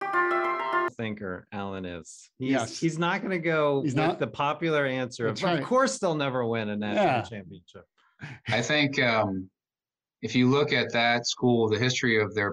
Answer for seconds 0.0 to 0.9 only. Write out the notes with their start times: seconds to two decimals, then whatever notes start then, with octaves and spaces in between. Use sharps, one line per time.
0.01 G4
0.13 F4
0.31 E5
0.44 C6
0.59 A#5
0.72 F4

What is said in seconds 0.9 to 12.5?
thinker Alan is. He's, Yes. he's not going to go He's with not- the popular answer of, right. of course, they'll never win a national Yeah. championship. I think um, if you look at that school, the history of their